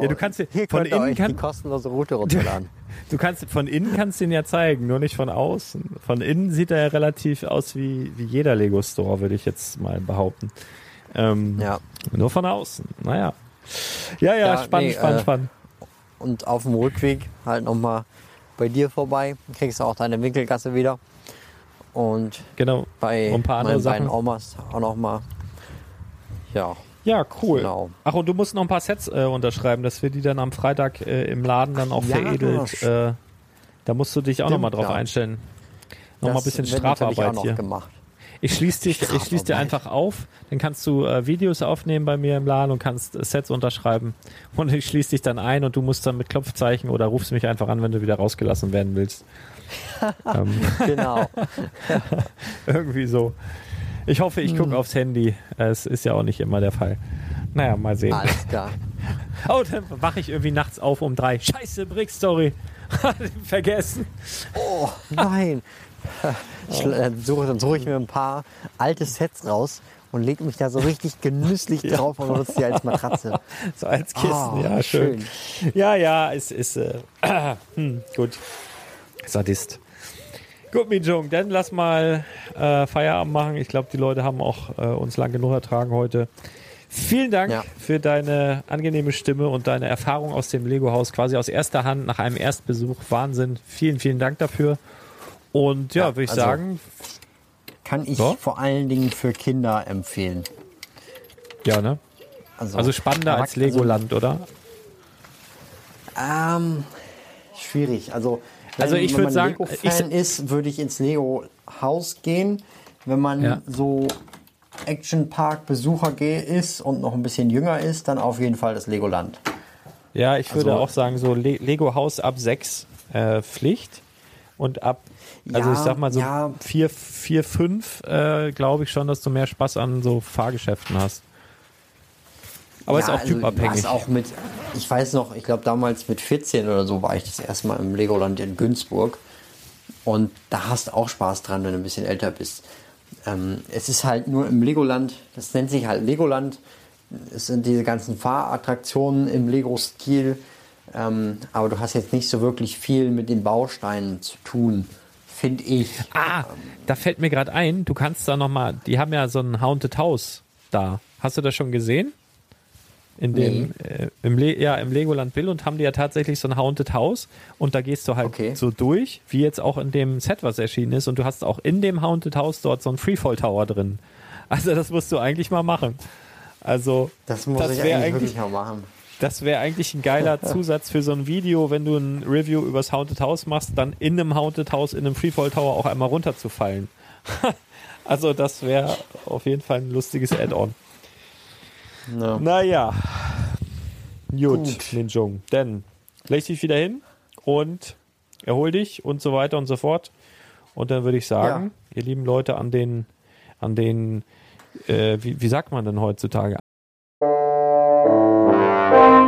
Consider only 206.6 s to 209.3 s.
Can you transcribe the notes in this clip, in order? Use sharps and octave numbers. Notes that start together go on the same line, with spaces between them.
D3
A2
G2
D#3 C4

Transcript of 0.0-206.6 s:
Ja, du kannst Hier von innen euch die kann, kostenlose Route runterladen. du kannst von innen kannst du ihn ja zeigen, nur nicht von außen. Von innen sieht er ja relativ aus wie, wie jeder Lego Store, würde ich jetzt mal behaupten. Ähm, ja. Nur von außen. Naja. Ja, ja, Ja, spannend, nee, spannend, äh, spannend. Und auf dem Rückweg halt nochmal bei dir vorbei. Kriegst du auch deine Winkelgasse wieder. Und Genau. bei Und ein paar andere meinen beiden Sachen. Omas auch nochmal. Ja, Ja, cool. Genau. Ach, und du musst noch ein paar Sets äh, unterschreiben, dass wir die dann am Freitag äh, im Laden dann auch Ja, veredelt. Äh, da musst du dich auch nochmal drauf ja. einstellen. Nochmal ein bisschen Strafarbeit hier. gemacht. Ich schließe dich, ich schließ dir einfach auf, dann kannst du äh, Videos aufnehmen bei mir im Laden und kannst äh, Sets unterschreiben. Und ich schließe dich dann ein und du musst dann mit Klopfzeichen oder rufst mich einfach an, wenn du wieder rausgelassen werden willst. ähm, Genau. irgendwie so. Ich hoffe, ich Hm. gucke aufs Handy. Es ist ja auch nicht immer der Fall. Naja, mal sehen. Alles klar. Oh, dann wache ich irgendwie nachts auf um drei. Scheiße, Brick-Story. Vergessen. Oh, nein. Ich, äh, suche, dann suche ich mir ein paar alte Sets raus und lege mich da so richtig genüsslich drauf und benutze die als Matratze. So als Kissen, Oh, ja, schön. Ja, ja, es ist äh, hm, gut. Sadist. Gut, Mijung, dann lass mal äh, Feierabend machen. Ich glaube, die Leute haben auch äh, uns lang genug ertragen heute. Vielen Dank Ja. für deine angenehme Stimme und deine Erfahrung aus dem Lego-Haus, quasi aus erster Hand nach einem Erstbesuch. Wahnsinn. Vielen, vielen Dank dafür. Und ja, Ja, würde ich also- sagen, Kann ich So? vor allen Dingen für Kinder empfehlen. ja, ne? Also spannender als Legoland, oder? Ähm, schwierig. Also, wenn, Also ich wenn würd man sagen, Lego-Fan ist, würde ich ins Lego-Haus gehen. Wenn man Ja. so Action-Park-Besucher ge- ist und noch ein bisschen jünger ist, dann auf jeden Fall das Legoland. Ja, ich würde Also- auch sagen, so Le Lego Haus ab sechs äh, Pflicht und ab, also Ja, ich sag mal so ja. vier, vier, fünf, äh, glaube ich schon, dass du mehr Spaß an so Fahrgeschäften hast. Aber ist auch also, typabhängig. auch mit, ich weiß noch, ich glaube damals mit 14 oder so war ich das erste Mal im Legoland in Günzburg. Und da hast du auch Spaß dran, wenn du ein bisschen älter bist. Ähm, es ist halt nur im Legoland, das nennt sich halt Legoland. Es sind diese ganzen Fahrattraktionen im Lego-Stil. Ähm, aber du hast jetzt nicht so wirklich viel mit den Bausteinen zu tun, finde ich. Ah, da fällt mir gerade ein, du kannst da nochmal, die haben ja so ein Haunted House da. Hast du das schon gesehen? In dem, äh, im, Le ja, im Legoland Bill und haben die ja tatsächlich so ein Haunted House und da gehst du halt Okay. so durch, wie jetzt auch in dem Set, was erschienen ist und du hast auch in dem Haunted House dort so einen Freefall Tower drin. Also das musst du eigentlich mal machen. Also Das muss ich wär eigentlich wirklich mal machen. Das wäre eigentlich ein geiler Zusatz für so ein Video, wenn du ein Review übers Haunted House machst, dann in einem Haunted House, in einem Freefall Tower auch einmal runterzufallen. also das wäre auf jeden Fall ein lustiges Add-on. Ja. Naja. Gut, Gut. Ninjung. Dann leg dich wieder hin und erhol dich und so weiter und so fort. Und dann würde ich sagen, ihr lieben Leute, an den, an den, äh, wie, wie sagt man denn heutzutage?